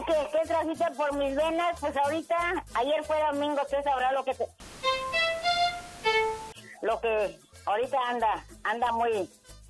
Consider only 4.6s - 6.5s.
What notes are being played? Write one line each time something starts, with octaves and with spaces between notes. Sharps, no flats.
C5
E5
F5
A4